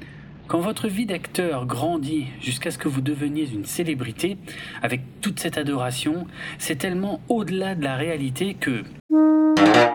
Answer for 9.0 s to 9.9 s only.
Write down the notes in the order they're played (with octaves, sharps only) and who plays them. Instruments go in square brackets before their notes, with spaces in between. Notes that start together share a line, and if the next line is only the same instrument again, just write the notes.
[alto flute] D#4
[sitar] G2
G#2
A#2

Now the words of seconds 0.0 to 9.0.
Quand votre vie d'acteur grandit jusqu'à ce que vous deveniez une célébrité, avec toute cette adoration, c'est tellement au-delà de la réalité que,